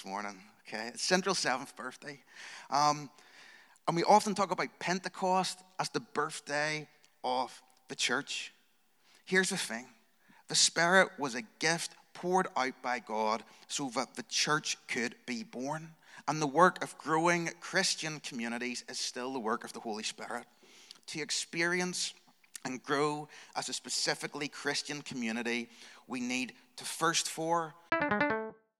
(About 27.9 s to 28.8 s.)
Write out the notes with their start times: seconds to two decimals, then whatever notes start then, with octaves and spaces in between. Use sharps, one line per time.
27.92 E4
28.02 D4
28.11 G#3
28.21 D4
28.30 A3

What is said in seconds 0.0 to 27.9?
morning, okay? It's Central's seventh birthday. Um, and we often talk about Pentecost as the birthday of the church. Here's the thing the Spirit was a gift poured out by God so that the church could be born. And the work of growing Christian communities is still the work of the Holy Spirit. To experience and grow as a specifically Christian community, we need to first for